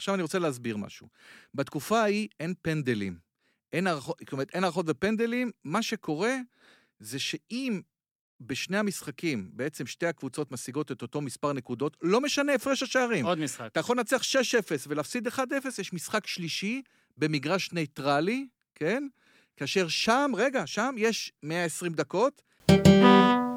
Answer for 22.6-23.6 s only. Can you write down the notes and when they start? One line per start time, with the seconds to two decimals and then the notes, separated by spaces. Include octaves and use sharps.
22.69 G3
22.85 G3
23.01 B3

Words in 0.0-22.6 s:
עכשיו אני רוצה להסביר משהו. בתקופה ההיא אין פנדלים. אין הארכות, זאת אומרת, אין הארכות ופנדלים, מה שקורה זה שאם בשני המשחקים, בעצם שתי הקבוצות משיגות את אותו מספר נקודות, לא משנה הפרש השערים. עוד משחק. אתה יכול לנצח 6-0 ולהפסיד 1-0, יש משחק שלישי במגרש נייטרלי, כן? כאשר שם, רגע, שם יש 120 דקות,